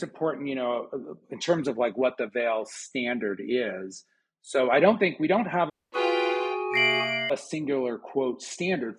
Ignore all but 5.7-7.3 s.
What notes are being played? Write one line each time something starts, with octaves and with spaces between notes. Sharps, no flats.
F4 F#4 G#4 B4 G5 G#5
C3 A#3 A#6 C7 D7 F#7